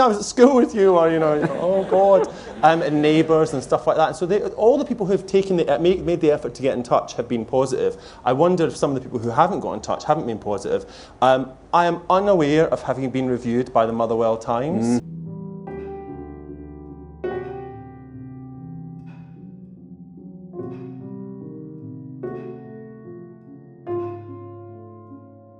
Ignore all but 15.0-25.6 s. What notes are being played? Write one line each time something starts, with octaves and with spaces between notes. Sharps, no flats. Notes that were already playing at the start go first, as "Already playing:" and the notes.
Already playing: E2 D#3 G3
G3
D2 G4
D2
D2
D2
F#4
C3 G4
C3
C3
E2
F2
F#3
F2
F#3
F4
C3 F#4
G3
D#3
C3
A3 F#4
A3
F3
C#3
G#2 F4
C#4
A3
C#4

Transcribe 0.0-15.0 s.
I was at school with you," or you know, "Oh God," um, and neighbours and stuff like that. And so they, all the people who've taken the, made, made the effort to get in touch have been positive. I wonder if some of the people who haven't got in touch haven't been positive. Um, I am unaware of having been reviewed by the Motherwell Times.